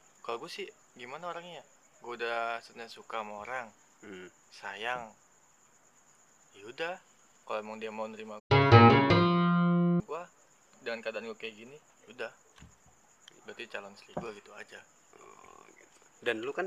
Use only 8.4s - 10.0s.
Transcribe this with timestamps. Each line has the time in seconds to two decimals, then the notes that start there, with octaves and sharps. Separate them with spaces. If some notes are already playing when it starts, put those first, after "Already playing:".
8.51 C#3
8.72 A#2
8.90 C#3
9.10 F3